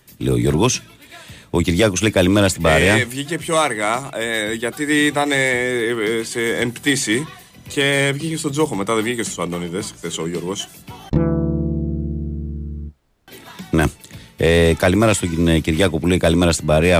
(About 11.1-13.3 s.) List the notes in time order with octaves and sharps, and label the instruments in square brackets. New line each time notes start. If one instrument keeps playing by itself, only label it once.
[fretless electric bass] D2 E3